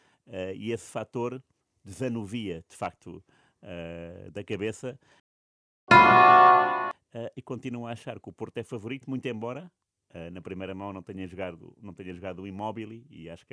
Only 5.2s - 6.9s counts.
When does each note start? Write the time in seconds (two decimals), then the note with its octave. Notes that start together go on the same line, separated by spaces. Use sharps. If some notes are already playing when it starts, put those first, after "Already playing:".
5.91 C3 D4 F4 F#4 B5 D#7